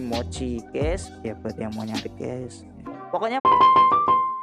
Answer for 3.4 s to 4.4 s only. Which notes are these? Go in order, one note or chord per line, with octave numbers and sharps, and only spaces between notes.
C6
B5
C6
C6
D6
C6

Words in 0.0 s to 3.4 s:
Mochi Cash ya buat yang mau nyari cash pokoknya